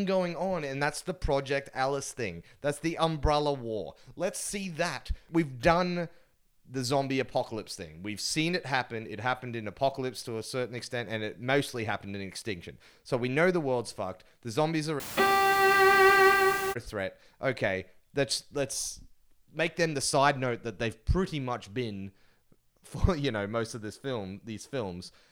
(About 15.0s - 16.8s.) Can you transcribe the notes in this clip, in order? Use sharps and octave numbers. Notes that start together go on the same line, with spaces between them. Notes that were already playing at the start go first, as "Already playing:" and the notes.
G4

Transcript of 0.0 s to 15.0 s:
going on, and that's the Project Alice thing. That's the Umbrella War. Let's see that. We've done the zombie apocalypse thing. We've seen it happen. It happened in Apocalypse to a certain extent, and it mostly happened in Extinction. So we know the world's fucked. The zombies are